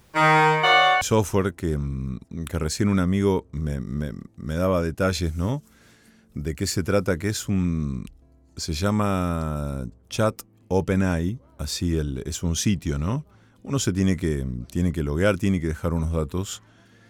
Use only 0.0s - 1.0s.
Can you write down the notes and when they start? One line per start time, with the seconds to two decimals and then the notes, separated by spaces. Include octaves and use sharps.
0.15 D#3
0.64 F#4 C#5 D5 F5 F#5